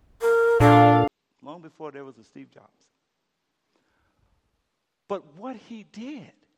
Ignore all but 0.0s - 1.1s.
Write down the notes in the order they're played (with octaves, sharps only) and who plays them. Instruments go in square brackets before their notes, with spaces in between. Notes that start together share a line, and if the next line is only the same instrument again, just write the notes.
[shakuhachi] A#4
[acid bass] A#2 [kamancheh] D4 [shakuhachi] A4 [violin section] F5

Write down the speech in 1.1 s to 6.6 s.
long before there was a Steve Jobs. But what he did